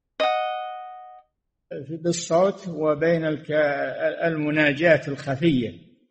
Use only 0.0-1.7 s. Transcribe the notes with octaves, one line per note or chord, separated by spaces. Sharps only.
D#5 F#5